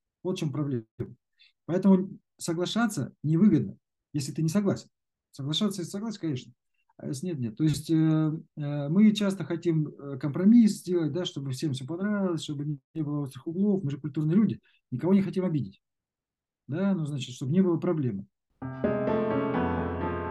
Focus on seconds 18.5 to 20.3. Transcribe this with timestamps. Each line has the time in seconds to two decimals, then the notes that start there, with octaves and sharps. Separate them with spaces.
18.62 C3
18.84 C3 G#3
19.07 F3 A3
19.30 C3 C#4
19.54 F2 B3
19.77 F2
20.01 F3